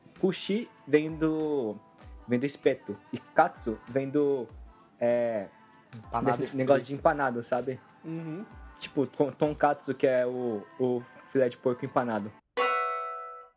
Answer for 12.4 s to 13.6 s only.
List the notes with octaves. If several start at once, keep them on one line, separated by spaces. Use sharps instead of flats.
B4 C#5 E5 F#5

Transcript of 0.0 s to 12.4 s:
kushi vem do vem do espeto e katsu vem do é, Empanado desse negócio de empanado, sabe? Uhum. Tipo, ton- tonkatsu, que é o, o filé de porco empanado.